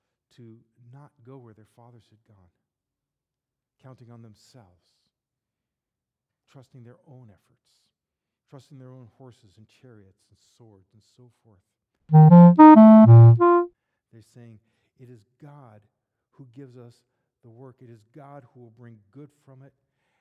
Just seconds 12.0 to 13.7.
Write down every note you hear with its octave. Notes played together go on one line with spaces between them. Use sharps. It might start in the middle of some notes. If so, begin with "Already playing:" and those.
D#3
F3
D#4
A3
A#2
F4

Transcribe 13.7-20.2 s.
They're saying, It is God who gives us the work. It is God who will bring good from it.